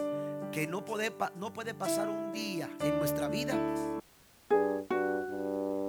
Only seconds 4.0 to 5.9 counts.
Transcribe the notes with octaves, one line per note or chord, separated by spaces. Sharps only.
G2 G#4
G2 F#4
G2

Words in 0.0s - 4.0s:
que no puede, no puede pasar un día en nuestra vida